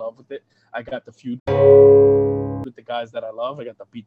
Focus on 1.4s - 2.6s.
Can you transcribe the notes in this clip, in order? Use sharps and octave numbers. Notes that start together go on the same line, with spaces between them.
C#2 G#2 B4 C#5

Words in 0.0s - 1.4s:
love with it. I got the feud